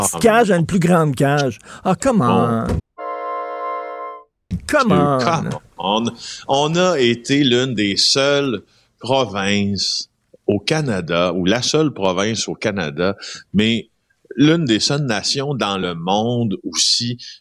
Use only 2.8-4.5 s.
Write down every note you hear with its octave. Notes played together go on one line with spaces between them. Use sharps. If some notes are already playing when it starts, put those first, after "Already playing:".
D#4 A4 B4 C#5 F5 C6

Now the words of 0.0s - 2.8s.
petite cage à une plus grande cage. Ah, comment?